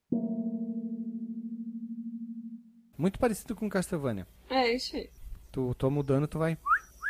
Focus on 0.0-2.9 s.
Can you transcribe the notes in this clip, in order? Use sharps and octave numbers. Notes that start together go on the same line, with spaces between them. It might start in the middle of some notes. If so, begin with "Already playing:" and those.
F#3 A3 A#3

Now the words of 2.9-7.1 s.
Muito parecido com Castlevania. É isso aí. Tu toma o dano, tu vai